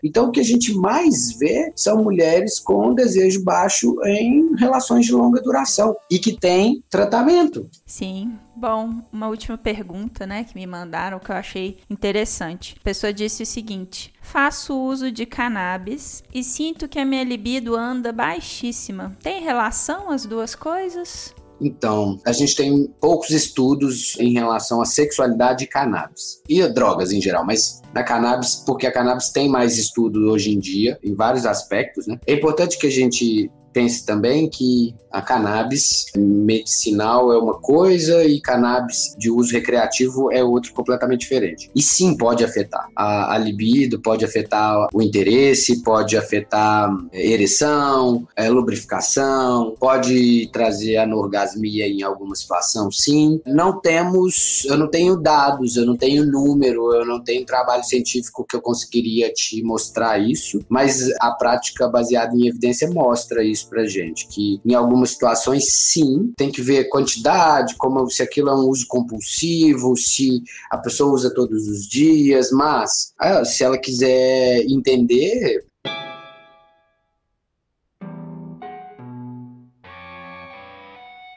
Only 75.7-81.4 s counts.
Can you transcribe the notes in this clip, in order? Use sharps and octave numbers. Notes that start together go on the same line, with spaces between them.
E5 G#5 D6
E2 G3
G#4 F#5
B2
F2 C#5 D6
B4 G5
F#5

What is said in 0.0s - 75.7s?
Então, o que a gente mais vê são mulheres com desejo baixo em relações de longa duração e que têm tratamento. Sim, Bom, uma última pergunta, né, que me mandaram que eu achei interessante. A pessoa disse o seguinte: Faço uso de cannabis e sinto que a minha libido anda baixíssima. Tem relação as duas coisas? Então, a gente tem poucos estudos em relação à sexualidade e cannabis. E drogas em geral, mas na cannabis, porque a cannabis tem mais estudo hoje em dia, em vários aspectos, né? É importante que a gente pense também que a cannabis medicinal é uma coisa e cannabis de uso recreativo é outra completamente diferente. E sim, pode afetar a, a libido, pode afetar o interesse, pode afetar é, ereção, é, lubrificação, pode trazer anorgasmia em alguma situação, sim. Não temos, eu não tenho dados, eu não tenho número, eu não tenho trabalho científico que eu conseguiria te mostrar isso, mas a prática baseada em evidência mostra isso pra gente, que em algumas situações, sim, tem que ver quantidade, como se aquilo é um uso compulsivo, se a pessoa usa todos os dias, mas ah, se ela quiser entender,